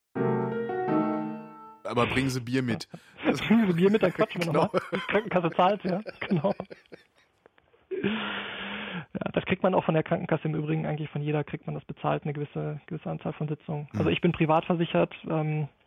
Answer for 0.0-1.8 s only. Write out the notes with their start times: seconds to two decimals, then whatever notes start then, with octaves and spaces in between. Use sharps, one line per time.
0.15 C3 F#3 A3 A#4
0.52 A#4
0.69 F#4
0.88 D#3 A3 D#4 A4